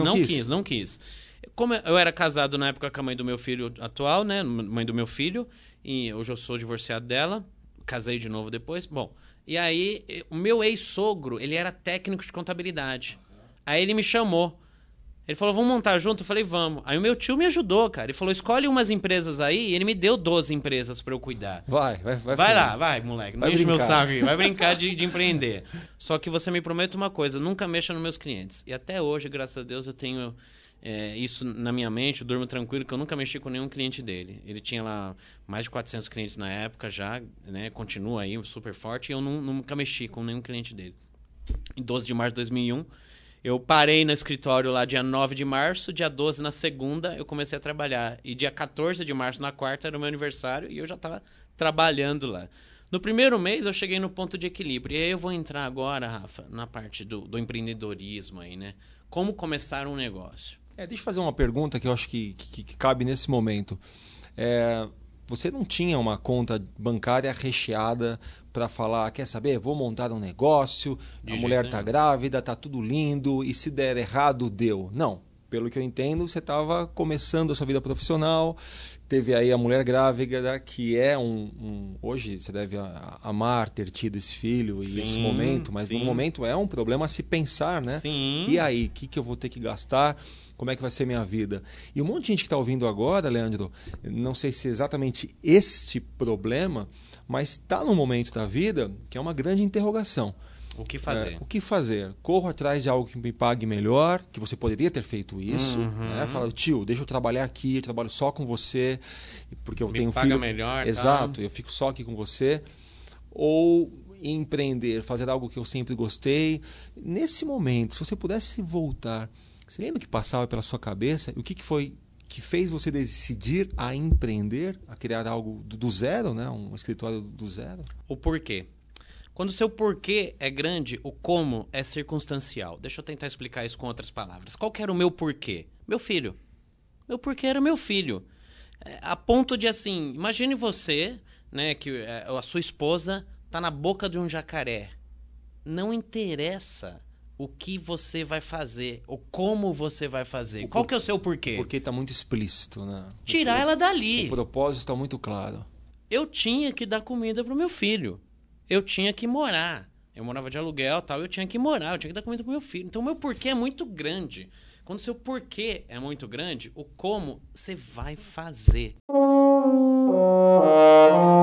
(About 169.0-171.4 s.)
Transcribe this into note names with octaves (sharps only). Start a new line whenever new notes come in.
C#4
C4
F#3
D#3
F3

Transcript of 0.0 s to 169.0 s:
Não, não quis, quis, não quis. Como eu era casado na época com a mãe do meu filho atual, né? Mãe do meu filho, e hoje eu sou divorciado dela, casei de novo depois. Bom, e aí o meu ex-sogro, ele era técnico de contabilidade. Aí ele me chamou. Ele falou, vamos montar junto? Eu falei, vamos. Aí o meu tio me ajudou, cara. Ele falou, escolhe umas empresas aí. E ele me deu 12 empresas para eu cuidar. Vai, vai, vai. Vai lá, vai, moleque. Não vai enche brincar. meu saco Vai brincar de, de empreender. Só que você me promete uma coisa, nunca mexa nos meus clientes. E até hoje, graças a Deus, eu tenho é, isso na minha mente, eu durmo tranquilo, que eu nunca mexi com nenhum cliente dele. Ele tinha lá mais de 400 clientes na época já, né? Continua aí super forte, e eu não, nunca mexi com nenhum cliente dele. Em 12 de março de 2001, eu parei no escritório lá dia 9 de março, dia 12 na segunda eu comecei a trabalhar. E dia 14 de março, na quarta, era o meu aniversário e eu já estava trabalhando lá. No primeiro mês eu cheguei no ponto de equilíbrio. E aí eu vou entrar agora, Rafa, na parte do, do empreendedorismo aí, né? Como começar um negócio. É, deixa eu fazer uma pergunta que eu acho que, que, que cabe nesse momento. É, você não tinha uma conta bancária recheada para falar, quer saber, vou montar um negócio, De a mulher está grávida, tá tudo lindo e se der errado, deu. Não. Pelo que eu entendo, você estava começando a sua vida profissional, teve aí a mulher grávida, que é um. um hoje você deve amar ter tido esse filho e sim, esse momento, mas sim. no momento é um problema a se pensar, né? Sim. E aí, o que, que eu vou ter que gastar? como é que vai ser minha vida. E um monte de gente que está ouvindo agora, Leandro, não sei se é exatamente este problema, mas está num momento da vida que é uma grande interrogação. O que fazer? É, o que fazer? Corro atrás de algo que me pague melhor, que você poderia ter feito isso. Uhum. Né? Fala, tio, deixa eu trabalhar aqui, eu trabalho só com você, porque eu me tenho paga filho. melhor. Exato, tá? eu fico só aqui com você. Ou empreender, fazer algo que eu sempre gostei. Nesse momento, se você pudesse voltar você lembra que passava pela sua cabeça? O que, que foi que fez você decidir a empreender, a criar algo do zero, né? um escritório do zero? O porquê. Quando o seu porquê é grande, o como é circunstancial. Deixa eu tentar explicar isso com outras palavras. Qual era o meu porquê? Meu filho. Meu porquê era meu filho. É, a ponto de assim, imagine você, né, que é, a sua esposa está na boca de um jacaré. Não interessa o que você vai fazer, ou como você vai fazer. O Qual por... que é o seu porquê? Porque está muito explícito, né? Tirar ela dali. O propósito está muito claro. Eu tinha que dar comida pro meu filho. Eu tinha que morar. Eu morava de aluguel tal, eu tinha que morar, eu tinha que dar comida pro meu filho. Então, o meu porquê é muito grande. Quando o seu porquê é muito grande, o como você vai fazer.